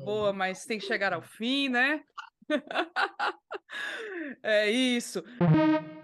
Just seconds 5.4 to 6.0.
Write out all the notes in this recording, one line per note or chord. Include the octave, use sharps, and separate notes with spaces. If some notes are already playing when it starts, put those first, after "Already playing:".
F3
D#3
D#4